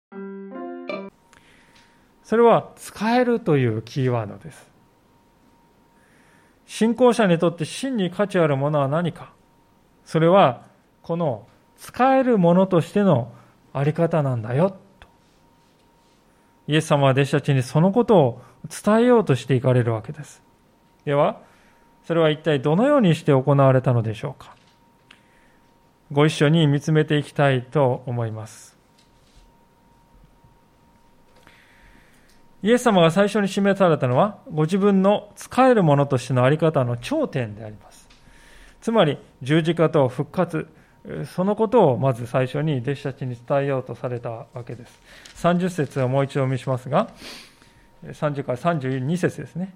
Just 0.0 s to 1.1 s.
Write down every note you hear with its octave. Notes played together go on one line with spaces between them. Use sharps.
G3
C4 F4
G3 D5